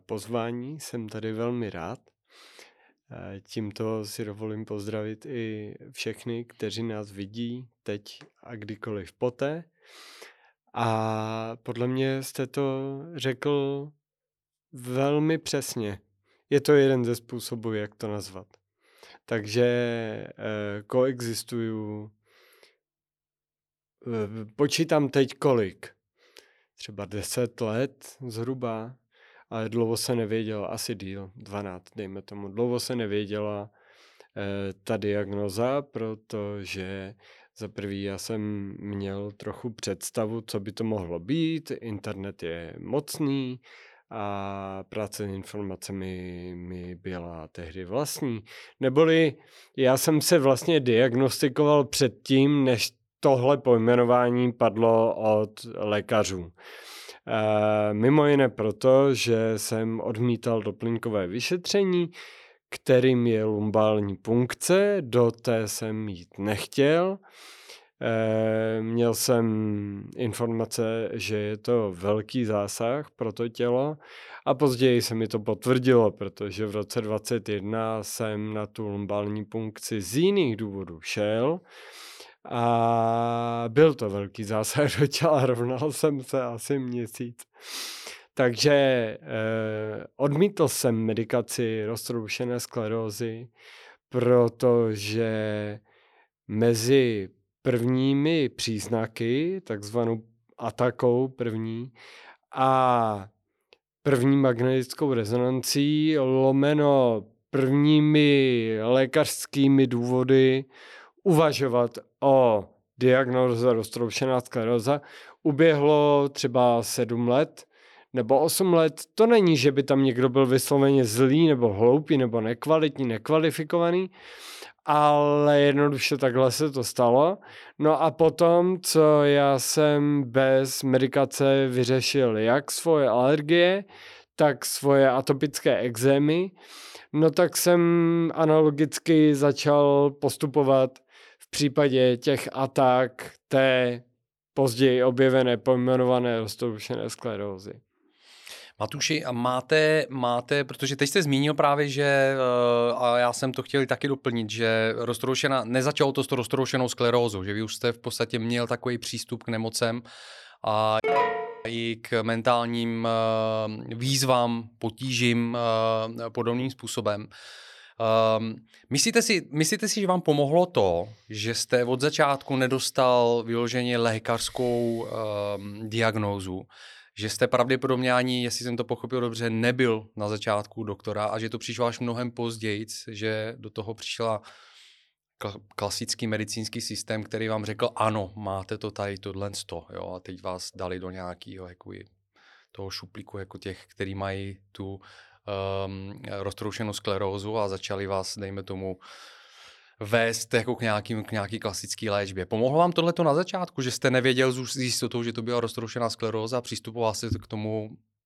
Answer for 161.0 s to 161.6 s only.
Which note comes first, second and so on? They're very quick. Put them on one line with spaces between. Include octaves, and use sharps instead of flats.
A4 F5 C#5 B5 A#4